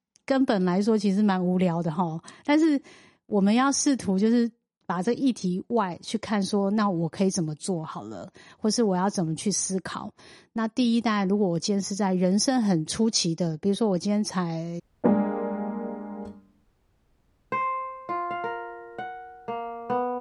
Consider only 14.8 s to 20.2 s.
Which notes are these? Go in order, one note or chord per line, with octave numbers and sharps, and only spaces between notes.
G3 G#3 A#3 D4
C5
F4
F5
A#4
F#5
A#3
B3